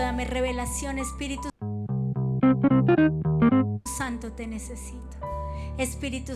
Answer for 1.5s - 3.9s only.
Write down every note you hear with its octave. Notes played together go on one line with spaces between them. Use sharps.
G#2
C2
C2
C2 C4
C#4
C2 C4
F4
D#2 D#4
D#2
A#3
G#2 C4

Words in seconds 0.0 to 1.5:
dame revelación. Espíritu